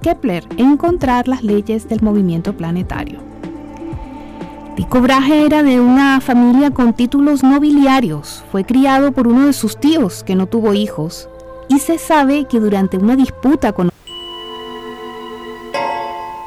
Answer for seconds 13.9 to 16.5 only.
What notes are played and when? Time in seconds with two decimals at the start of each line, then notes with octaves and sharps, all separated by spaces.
14.07 B3 F4 A4 B5 F#7
15.74 C#5 F5 A5 A#5 C6 B6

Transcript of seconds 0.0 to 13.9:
Kepler encontrar las leyes del movimiento planetario. Tycho Brahe era de una familia con títulos nobiliarios. Fue criado por uno de sus tíos que no tuvo hijos y se sabe que durante una disputa con